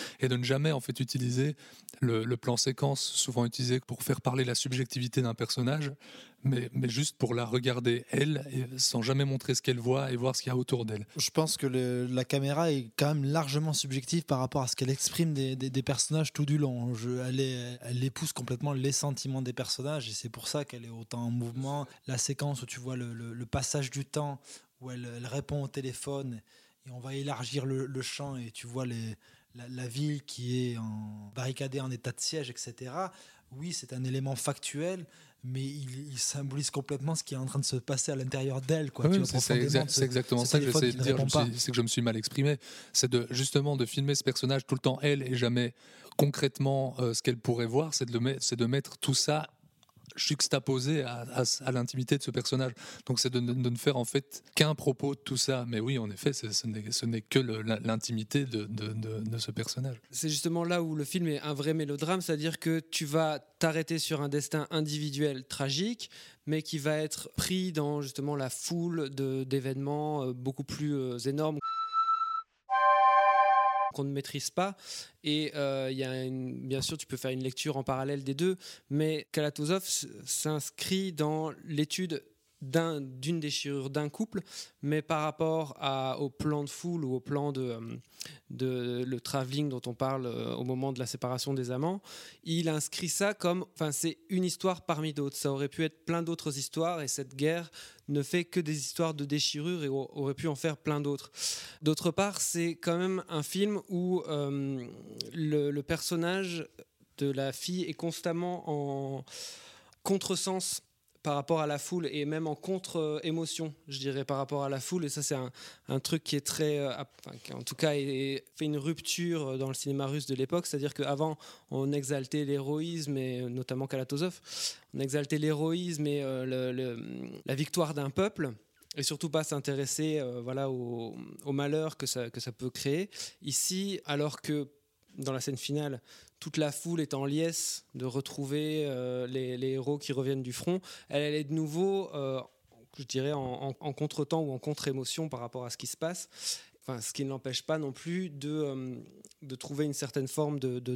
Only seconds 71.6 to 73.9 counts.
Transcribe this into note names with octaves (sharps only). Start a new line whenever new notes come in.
E6
D5 G5 C6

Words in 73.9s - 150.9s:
qu'on ne maîtrise pas. Et euh, y a bien sûr, tu peux faire une lecture en parallèle des deux, mais Kalatozov s'inscrit dans l'étude d'une déchirure d'un couple, mais par rapport au plan de foule ou au plan de, euh, le travelling dont on parle euh, au moment de la séparation des amants, il inscrit ça comme, enfin c'est une histoire parmi d'autres. Ça aurait pu être plein d'autres histoires et cette guerre ne fait que des histoires de déchirure et aurait pu en faire plein d'autres. D'autre part, c'est quand même un film où euh, le, le personnage de la fille est constamment en contresens par rapport à la foule et même en contre-émotion, je dirais, par rapport à la foule. Et ça, c'est un, truc qui est très. Euh, qui en tout cas, fait une rupture dans le cinéma russe de l'époque. C'est-à-dire qu'avant, on exaltait l'héroïsme, et notamment Kalatozov, on exaltait l'héroïsme et euh, la victoire d'un peuple et surtout pas s'intéresser euh, voilà, au, malheur que ça peut créer. Ici, alors que dans la scène finale, toute la foule est en liesse de retrouver euh, les, héros qui reviennent du front. Elle, est de nouveau, euh, je dirais, en, contre-temps ou en contre-émotion par rapport à ce qui se passe. Enfin, ce qui ne l'empêche pas non plus de, euh, trouver une certaine forme de,